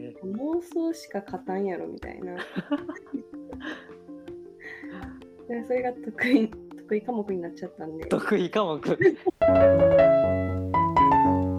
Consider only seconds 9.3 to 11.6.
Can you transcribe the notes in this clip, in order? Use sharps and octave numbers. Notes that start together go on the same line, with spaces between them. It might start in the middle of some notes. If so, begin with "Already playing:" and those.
E5
F#2
E5
C#5
E3
C#5
C#5
C#3 E5
F#2
F#2
E3 B5
C#3 B5
A5
F#2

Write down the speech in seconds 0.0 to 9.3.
妄想しか勝たんやろみたいな。でそれが得意得意科目になっちゃったんで。得意科目。